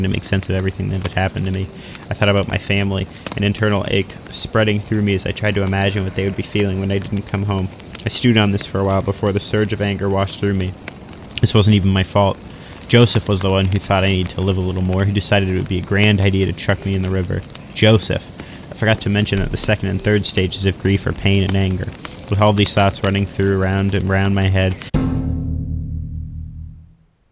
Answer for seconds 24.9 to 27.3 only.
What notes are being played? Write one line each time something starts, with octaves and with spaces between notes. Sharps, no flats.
D#1 E2 A2 C4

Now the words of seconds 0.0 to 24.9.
to make sense of everything that had happened to me. I thought about my family, an internal ache spreading through me as I tried to imagine what they would be feeling when I didn't come home. I stewed on this for a while before the surge of anger washed through me. This wasn't even my fault. Joseph was the one who thought I needed to live a little more, who decided it would be a grand idea to chuck me in the river. Joseph. I forgot to mention that the second and third stages of grief are pain and anger. With all these thoughts running through around and round my head,